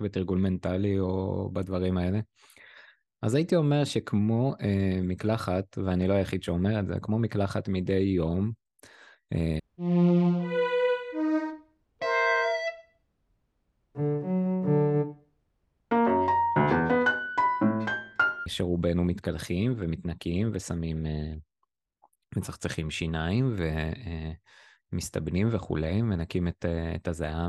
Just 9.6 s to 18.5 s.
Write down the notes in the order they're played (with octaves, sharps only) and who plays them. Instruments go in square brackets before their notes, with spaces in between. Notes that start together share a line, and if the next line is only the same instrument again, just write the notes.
[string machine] F3
B4
D#4
[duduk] A#4 [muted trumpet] C5 [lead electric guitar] E5
[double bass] D3
F#3
D3
[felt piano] A#3
F#2
A#5
D2
E2
B3
F#6
B5
A2
G6
F6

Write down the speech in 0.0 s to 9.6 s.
בתרגול מנטלי או בדברים האלה? אז הייתי אומר שכמו אה, מקלחת, ואני לא היחיד שאומר את זה, כמו מקלחת מדי יום, אה,